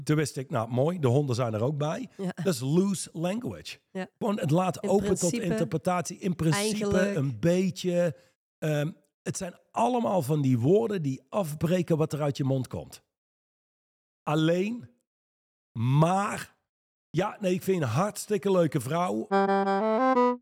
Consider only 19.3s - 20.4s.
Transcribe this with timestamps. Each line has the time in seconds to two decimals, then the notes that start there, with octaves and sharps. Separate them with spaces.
19.31 G3
19.47 G3
19.64 G3
19.81 A3
19.98 C4
20.15 B3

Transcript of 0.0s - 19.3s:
Toen wist ik, nou mooi, de honden zijn er ook bij. Ja. Dat is loose language. Ja. Gewoon, het laat In open tot interpretatie. In principe een beetje. Ehm, het zijn allemaal van die woorden die afbreken wat er uit je mond komt. Alleen, maar. Ja, nee, ik vind een hartstikke leuke vrouw.